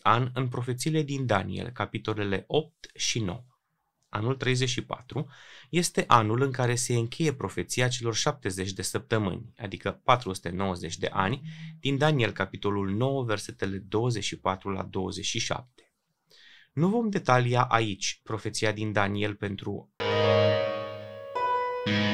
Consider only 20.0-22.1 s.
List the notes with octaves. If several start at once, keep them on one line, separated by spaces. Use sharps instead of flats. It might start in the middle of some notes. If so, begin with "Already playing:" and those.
Already playing: G#2 A#4 B4
D#5
C#5
B4
G#2